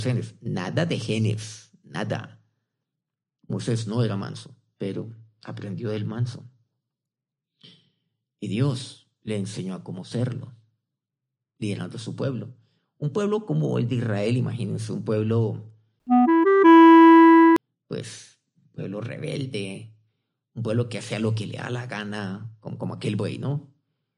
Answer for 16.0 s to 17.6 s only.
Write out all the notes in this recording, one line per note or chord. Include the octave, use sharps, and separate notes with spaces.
B3
E4
G4
E4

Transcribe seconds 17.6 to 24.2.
pues, un pueblo rebelde, un pueblo que hacía lo que le da la gana, como, como aquel buey, ¿no?